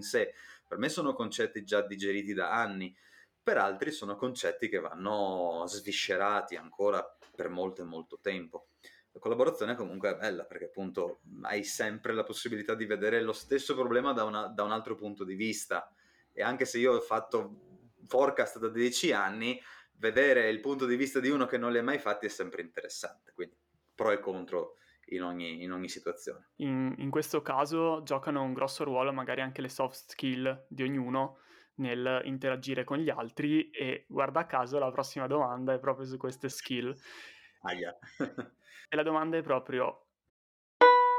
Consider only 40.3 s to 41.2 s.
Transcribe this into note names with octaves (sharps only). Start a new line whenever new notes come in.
B4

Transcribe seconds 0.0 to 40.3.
sé, per me sono concetti già digeriti da anni, per altri sono concetti che vanno sviscerati ancora per molto e molto tempo. La collaborazione comunque è bella perché appunto hai sempre la possibilità di vedere lo stesso problema da, una, da un altro punto di vista e anche se io ho fatto forecast da 10 anni, vedere il punto di vista di uno che non li ha mai fatti è sempre interessante, quindi pro e contro in ogni, in ogni situazione. In, in, questo caso giocano un grosso ruolo magari anche le soft skill di ognuno nel interagire con gli altri e guarda caso la prossima domanda è proprio su queste skill. Aia. e la domanda è proprio